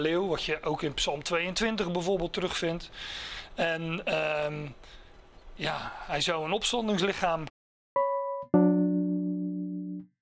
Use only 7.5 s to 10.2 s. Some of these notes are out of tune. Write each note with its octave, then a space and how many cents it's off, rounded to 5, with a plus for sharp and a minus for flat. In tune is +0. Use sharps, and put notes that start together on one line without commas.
C#5 +0 B5 +0
F#3 -35 D4 +0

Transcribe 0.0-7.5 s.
leeuw, wat je ook in Psalm 22 bijvoorbeeld terugvindt. En uh, ja, hij zou een opstandingslichaam